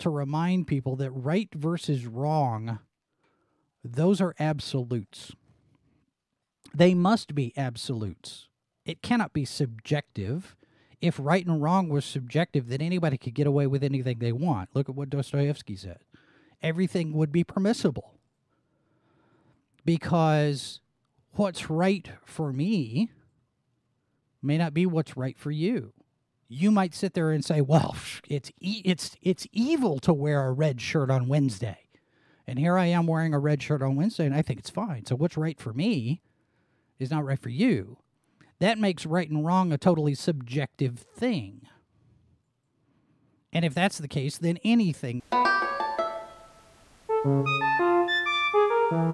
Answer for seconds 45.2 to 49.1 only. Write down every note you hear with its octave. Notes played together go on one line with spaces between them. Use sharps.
B3
G4
C#5
A5
E5
A4
C#3
D#6
A5
F4
A6
D6
G#4
A#4
E3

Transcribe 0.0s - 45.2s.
to remind people that right versus wrong those are absolutes. They must be absolutes. It cannot be subjective. If right and wrong was subjective, then anybody could get away with anything they want. Look at what Dostoevsky said. Everything would be permissible. Because what's right for me may not be what's right for you you might sit there and say, "Well, it's e- it's it's evil to wear a red shirt on Wednesday." And here I am wearing a red shirt on Wednesday and I think it's fine. So what's right for me is not right for you. That makes right and wrong a totally subjective thing. And if that's the case, then anything